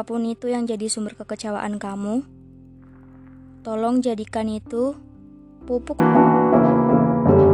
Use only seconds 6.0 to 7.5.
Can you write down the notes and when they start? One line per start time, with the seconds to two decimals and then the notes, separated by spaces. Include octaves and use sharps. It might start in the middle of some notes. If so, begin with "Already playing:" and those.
Already playing: E3 A#3 D4 F#4
6.15 E3 A#3 D4 F#4
6.52 C#3 E3 A#3 E4
6.89 C#3 E3 A#3 E4
7.26 F#2 D3 G3 C#4